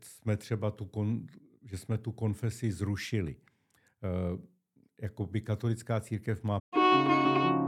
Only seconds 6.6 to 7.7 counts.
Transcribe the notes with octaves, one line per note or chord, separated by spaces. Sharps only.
D#4 F#4
C#3
D#4 F#4
C#3
F3